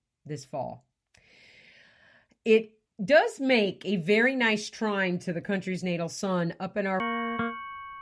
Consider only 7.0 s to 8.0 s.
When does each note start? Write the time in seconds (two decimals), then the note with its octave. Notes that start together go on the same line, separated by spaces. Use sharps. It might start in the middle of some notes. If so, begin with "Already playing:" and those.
Already playing: A#3 C#6 G6 C#7 F#7
7.39 A#3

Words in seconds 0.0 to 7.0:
this fall. It does make a very nice trine to the country's natal sun up in our